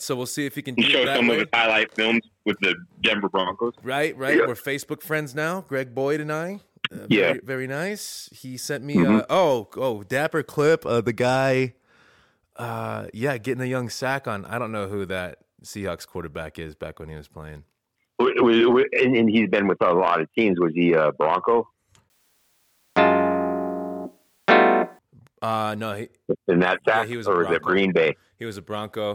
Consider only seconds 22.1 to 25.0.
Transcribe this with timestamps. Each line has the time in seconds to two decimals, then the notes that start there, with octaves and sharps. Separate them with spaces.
22.96 F#2 G#3 F4 A5
24.48 G3 A3 B3 D#4 F4 F#4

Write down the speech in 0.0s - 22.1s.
So we'll see if he can do it showed that some way. of his highlight films with the Denver Broncos. Right, right. Yeah. We're Facebook friends now. Greg Boyd and I. Uh, Yeah. Very, very nice. He sent me. Mm-hmm. Uh, oh, oh, dapper clip of the guy. Uh, yeah, getting a young sack on. I don't know who that Seahawks quarterback is back when he was playing. And, he's been with a lot of teams. Was he a Bronco